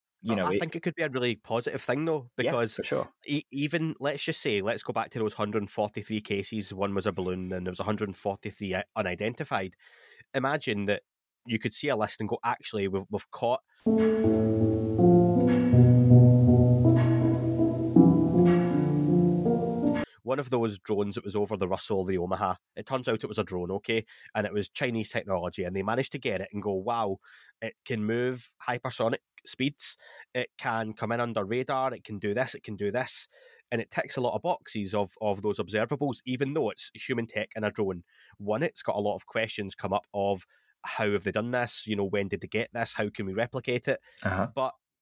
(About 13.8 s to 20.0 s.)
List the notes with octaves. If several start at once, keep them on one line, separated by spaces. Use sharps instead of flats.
A3
A2
A2
F3
B3
B2
B2
B2
E4
E4
E4
E3
F3
D3
F3
A#3
D4